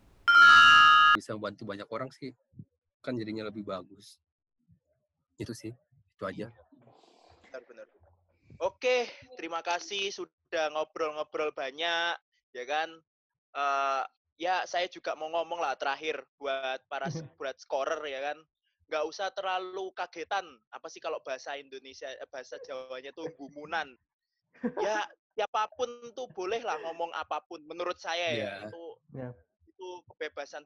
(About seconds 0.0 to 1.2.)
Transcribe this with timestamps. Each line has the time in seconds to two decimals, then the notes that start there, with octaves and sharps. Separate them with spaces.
0.28 F6
0.35 E6
0.42 G#6
0.49 D#6
0.56 F7